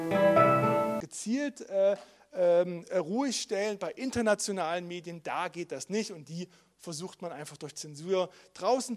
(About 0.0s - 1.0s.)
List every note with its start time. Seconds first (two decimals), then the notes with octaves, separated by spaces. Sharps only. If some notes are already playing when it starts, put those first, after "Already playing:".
Already playing: E3
0.11 G3 E4
0.36 C3 E5
0.62 A3 D4 A4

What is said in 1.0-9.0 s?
gezielt äh, ähm, äh, ruhig stellen. Bei internationalen Medien, da geht das nicht und die versucht man einfach durch Zensur draußen